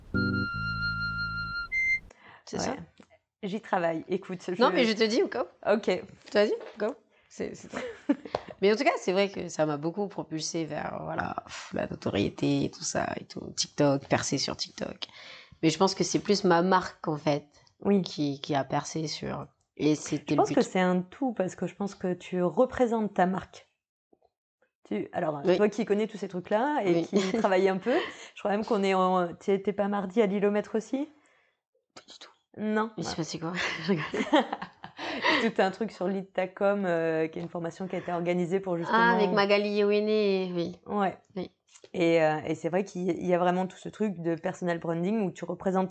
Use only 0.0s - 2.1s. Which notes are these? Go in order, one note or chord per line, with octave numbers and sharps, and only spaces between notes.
G2 B2 F6
F6
A1
C7